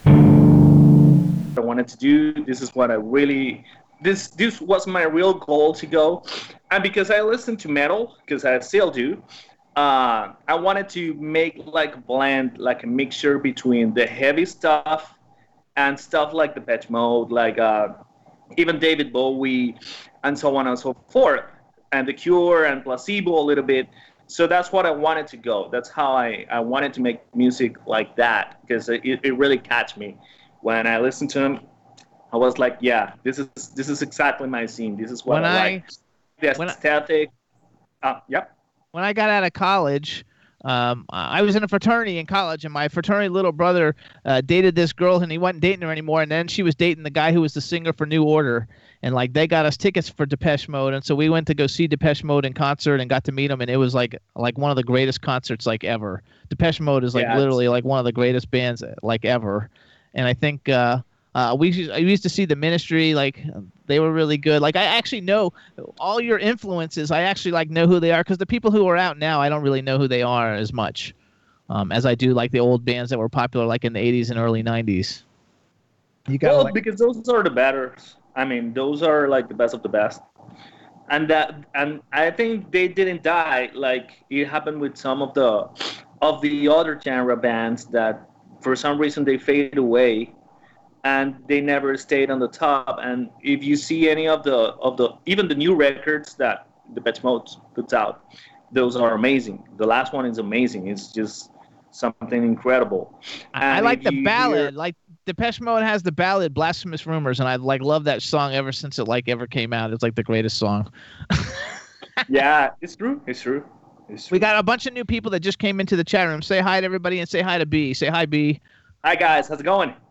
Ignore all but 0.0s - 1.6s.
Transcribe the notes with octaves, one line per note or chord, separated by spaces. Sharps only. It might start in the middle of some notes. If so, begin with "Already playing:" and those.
D3 F3 G3 A3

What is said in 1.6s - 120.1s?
I wanted to do. This is what I really. This this was my real goal to go, and because I listen to metal, because I still do, uh, I wanted to make like blend, like a mixture between the heavy stuff and stuff like Depeche Mode, like uh, even David Bowie, and so on and so forth, and The Cure and Placebo a little bit. So that's what I wanted to go. That's how I, I wanted to make music like that because it, it really catch me. When I listened to him, I was like, yeah, this is this is exactly my scene. This is what When I, I- like. The when I- aesthetic. Uh, yep. when I got out of college, um, I was in a fraternity in college, and my fraternity little brother uh, dated this girl, and he wasn't dating her anymore. And then she was dating the guy who was the singer for New Order, and like they got us tickets for Depeche Mode, and so we went to go see Depeche Mode in concert and got to meet him, and it was like like one of the greatest concerts like ever. Depeche Mode is like Yeah, literally like one of the greatest bands like ever, and I think. Uh, uh, we used, I used to see the ministry like they were really good. Like I actually know all your influences. I actually like know who they are because the people who are out now, I don't really know who they are as much um, as I do like the old bands that were popular like in the '80s and early '90s. You got Well, like, because those are the better. I mean, those are like the best of the best. And that, and I think they didn't die like it happened with some of the of the other genre bands that for some reason they faded away and they never stayed on the top. And if you see any of the of the even the new records that the Mode puts out, those are amazing. The last one is amazing. It's just something incredible. I, I like the ballad. hear- Like Depeche Mode has the ballad "Blasphemous Rumors," and I like love that song ever since it like ever came out. It's like the greatest song. yeah, it's true. It's true. It's true. We got a bunch of new people that just came into the chat room. Say hi to everybody and say hi to B. Say hi B, Hi guys, how's it going?